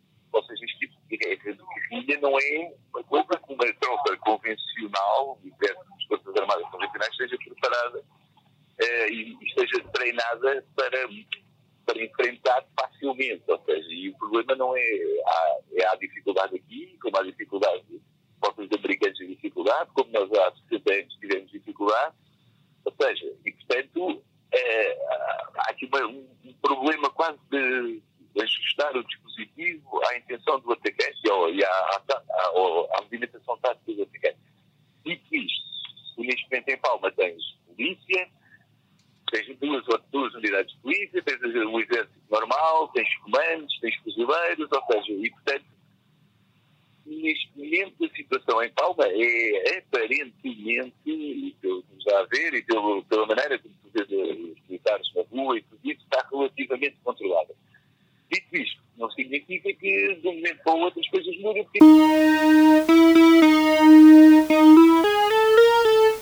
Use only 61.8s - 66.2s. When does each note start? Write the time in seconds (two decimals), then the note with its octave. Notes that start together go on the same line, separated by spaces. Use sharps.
61.81 D#4
62.89 E4
63.15 E4
63.42 D#4
64.50 D#4
64.77 E4
65.04 G#4
65.30 A4
65.57 A#4
65.85 A4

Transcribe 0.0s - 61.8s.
ou seja, este tipo de guerrilha não é uma coisa que uma tropa convencional, das Forças Armadas convencionais, esteja preparada uh, e esteja treinada para, para enfrentar facilmente. Ou seja, e o problema não é a, é a dificuldade aqui, como há dificuldade, forças americanas em dificuldade, como nós há 60 anos tivemos dificuldade. Ou seja, e portanto, é, há aqui uma, um, um, problema quase de, de, ajustar o dispositivo à intenção do atacante e à, à, à, à movimentação tática do atacante. Dito isto, neste momento em Palma tens polícia, tens duas, duas unidades de polícia, tens o exército normal, tens comandos, tens fuzileiros, ou seja, e portanto, neste momento a situação em Palma é aparentemente, e pelo que nos dá a ver, e pelo, pela maneira como tu vês os militares na rua e tudo isso, está relativamente controlada. Dito isto, não significa que de um momento para o outro as coisas mudem, porque